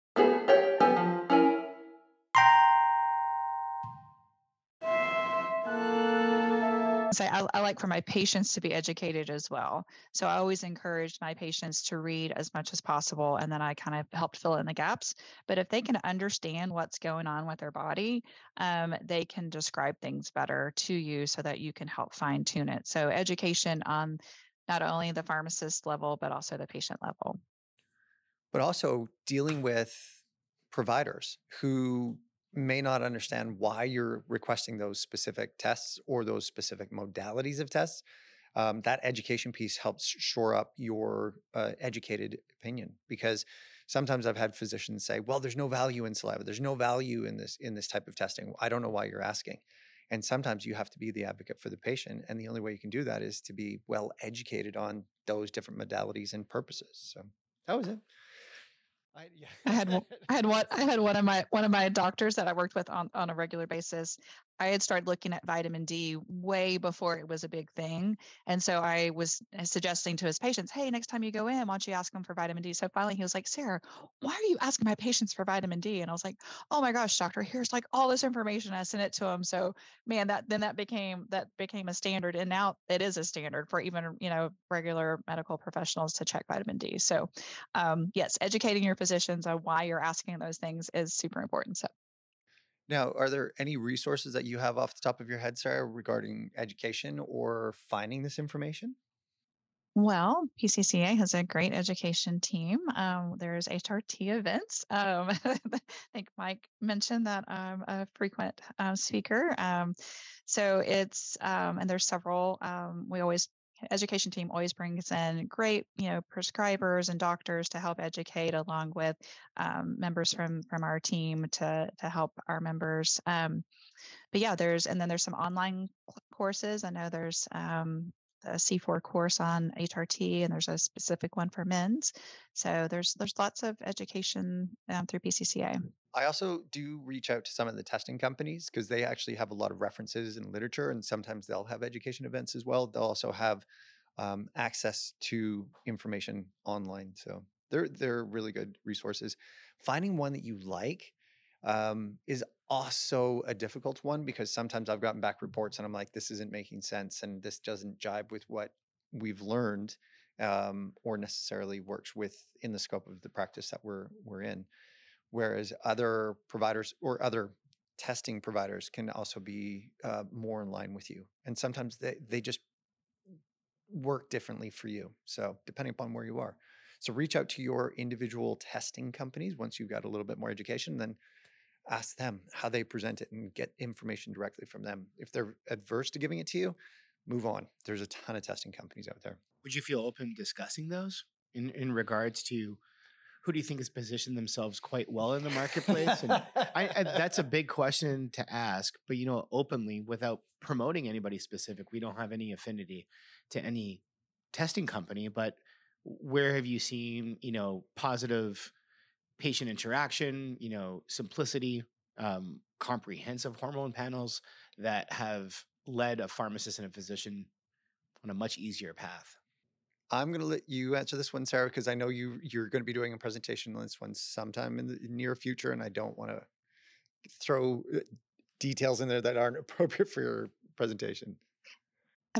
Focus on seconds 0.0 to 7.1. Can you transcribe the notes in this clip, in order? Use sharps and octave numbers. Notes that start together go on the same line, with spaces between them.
A3 B3 F#4 G#4
G4 C#5 G5
B3 G4 A4 G5 G#5
F3
C#4 E4 A#4 G#5
G5 A#5 C6
E5 C6
A#3 A4 F#6
E5